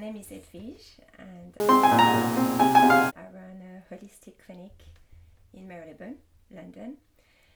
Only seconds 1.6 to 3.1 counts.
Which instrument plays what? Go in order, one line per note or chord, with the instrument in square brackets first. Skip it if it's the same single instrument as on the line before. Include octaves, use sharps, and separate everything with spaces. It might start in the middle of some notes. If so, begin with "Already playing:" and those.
Already playing: [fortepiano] G#3
C4 C6
G#5
A#2
A#5
A#2
C4
C3 G#5
G#5
C3
F5